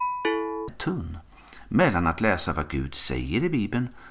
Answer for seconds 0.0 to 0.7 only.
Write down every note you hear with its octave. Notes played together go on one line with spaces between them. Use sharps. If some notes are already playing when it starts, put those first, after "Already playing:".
Already playing: B5
E4 A4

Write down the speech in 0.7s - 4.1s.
tunn mellan att läsa vad Gud säger i Bibeln